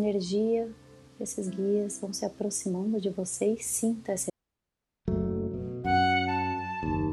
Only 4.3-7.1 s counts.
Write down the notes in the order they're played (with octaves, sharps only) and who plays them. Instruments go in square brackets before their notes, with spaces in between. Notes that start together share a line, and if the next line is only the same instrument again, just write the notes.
[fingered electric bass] F#1 F#3 A3
B2
[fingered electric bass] F#2 [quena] F#5
[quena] A5
[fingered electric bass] F#1 D#2